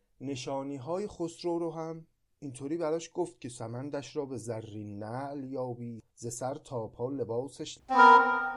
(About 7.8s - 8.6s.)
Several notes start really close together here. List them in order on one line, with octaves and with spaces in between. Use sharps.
C4 B3 A#4